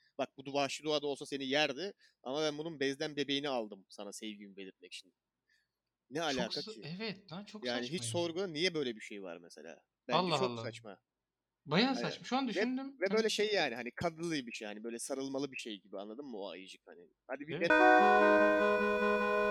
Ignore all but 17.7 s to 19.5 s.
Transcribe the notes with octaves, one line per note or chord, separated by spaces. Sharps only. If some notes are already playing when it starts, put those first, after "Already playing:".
Already playing: D#4 B4
F#4
G#3
D#4
G#3
G#3
G#3
G#3
G#3